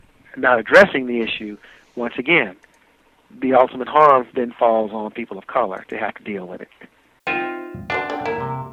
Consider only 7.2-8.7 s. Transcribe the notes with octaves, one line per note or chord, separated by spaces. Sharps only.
C4 D#4 F4 E5
D4 F#4 A4 C5
D3 G4
A#3 E4
C3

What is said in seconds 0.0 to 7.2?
not addressing the issue, once again, the ultimate harm then falls on people of color to have to deal with it,